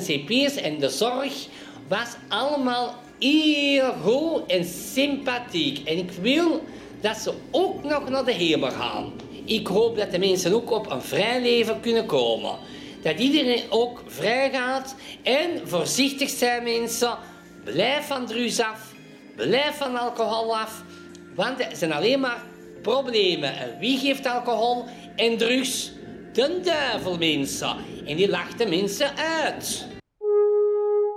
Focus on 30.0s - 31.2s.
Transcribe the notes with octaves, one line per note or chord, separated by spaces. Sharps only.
G#4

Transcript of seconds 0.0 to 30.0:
cipiers en de zorg was allemaal heel goed en sympathiek. En ik wil dat ze ook nog naar de hemel gaan. Ik hoop dat de mensen ook op een vrij leven kunnen komen. Dat iedereen ook vrij gaat. En voorzichtig zijn mensen. Blijf van drugs af. Blijf van alcohol af. Want er zijn alleen maar problemen. En wie geeft alcohol en drugs? De duivel, mensen. En die lacht de mensen uit.